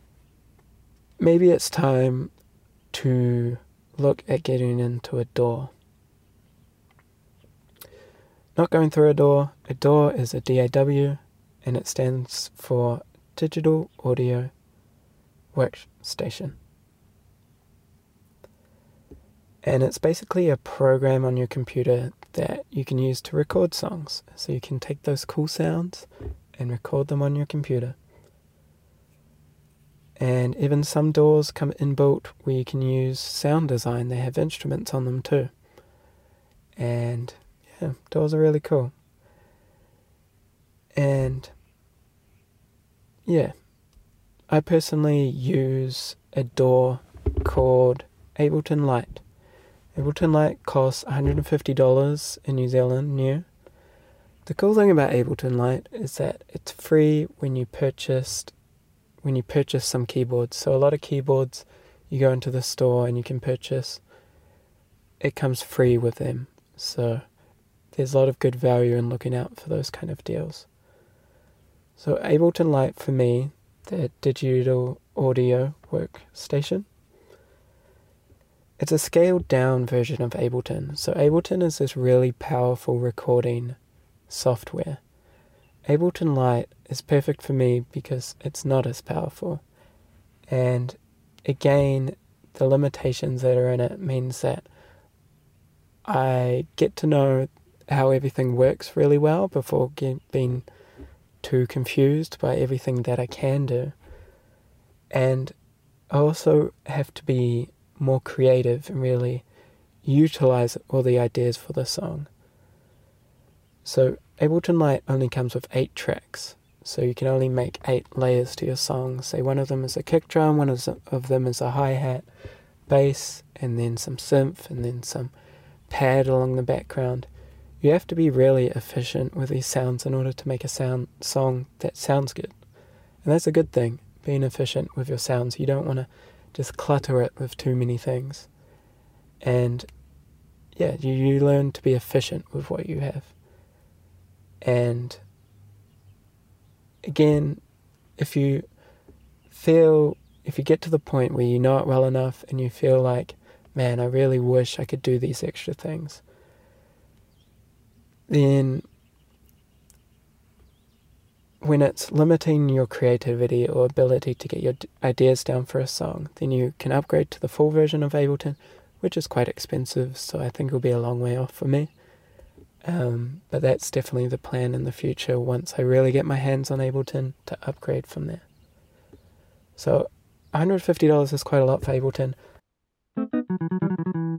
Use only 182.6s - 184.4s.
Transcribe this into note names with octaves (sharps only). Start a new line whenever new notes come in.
A3 C4
B3 D#4
F#3
E3
F#3
E3 G3
F#3
E3
F#3
E3